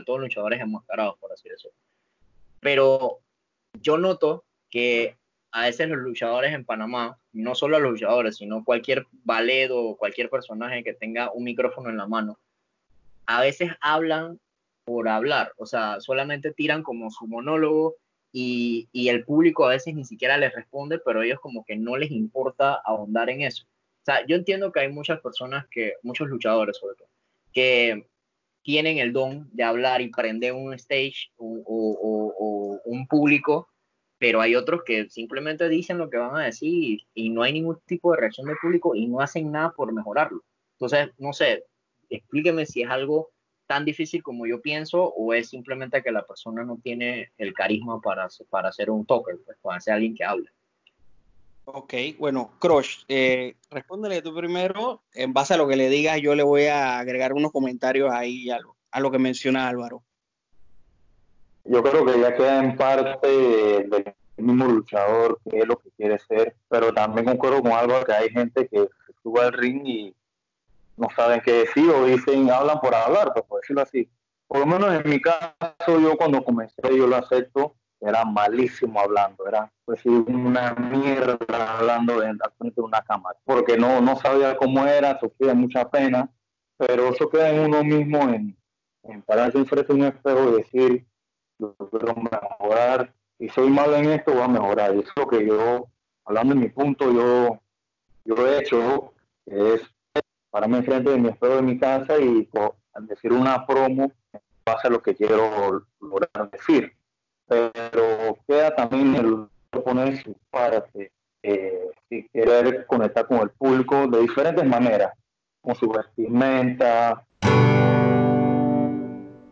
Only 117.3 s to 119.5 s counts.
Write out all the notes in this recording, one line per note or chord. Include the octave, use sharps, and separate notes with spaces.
G2 B2 D3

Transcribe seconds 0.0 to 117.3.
todo luchadores enmascarados, por así decirlo. Pero yo noto que a veces los luchadores en Panamá, no solo los luchadores, sino cualquier ballet o cualquier personaje que tenga un micrófono en la mano, a veces hablan por hablar, o sea, solamente tiran como su monólogo y, y, el público a veces ni siquiera les responde, pero ellos como que no les importa ahondar en eso. O sea, yo entiendo que hay muchas personas que, muchos luchadores sobre todo, que tienen el don de hablar y prender un stage o, un público, pero hay otros que simplemente dicen lo que van a decir y, no hay ningún tipo de reacción del público y no hacen nada por mejorarlo. Entonces, no sé, explíqueme si es algo tan difícil como yo pienso o es simplemente que la persona no tiene el carisma para, para ser un talker, pues, para ser alguien que hable. Ok, bueno, Crush, eh, respóndele tú primero. En base a lo que le digas, yo le voy a agregar unos comentarios ahí a lo, a lo que menciona Álvaro. yo creo que ya queda en parte del mismo luchador que es lo que quiere ser, pero también concuerdo con algo que hay gente que sube al ring y no saben qué decir o dicen, hablan por hablar, pues por decirlo así. Por lo menos en mi caso, yo cuando comencé, yo lo acepto, era malísimo hablando, era pues una mierda hablando de, frente de una cámara, porque no, no sabía cómo era, sufría mucha pena, pero eso queda en uno mismo en, pararse enfrente de un espejo y decir, yo quiero mejorar, y soy malo en esto, voy a mejorar. Y eso es lo que yo, hablando de mi punto, yo, yo he hecho, es pararme enfrente de mi espejo de mi casa y decir una promo en base a lo que quiero lograr decir. Pero queda también el poner su parte, eh, si querer conectar con el público de diferentes maneras, con su vestimenta,